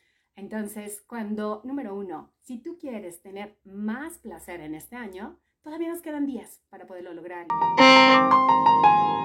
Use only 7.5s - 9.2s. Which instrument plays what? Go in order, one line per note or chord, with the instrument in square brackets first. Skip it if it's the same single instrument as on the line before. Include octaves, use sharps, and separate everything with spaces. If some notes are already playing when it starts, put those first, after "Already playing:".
Already playing: [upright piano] A#5 D6
A#5
[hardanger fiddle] C4 [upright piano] A#5
[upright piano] A#5
D6
C6
A#5
A#5
G#5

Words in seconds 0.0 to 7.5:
Entonces, cuando, número uno, si tú quieres tener más placer en este año, todavía nos quedan días para poderlo lograr.